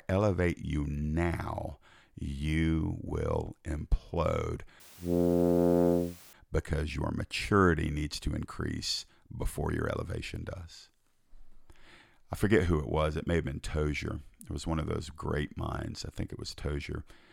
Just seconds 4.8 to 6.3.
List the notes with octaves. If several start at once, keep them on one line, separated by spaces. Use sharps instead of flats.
F2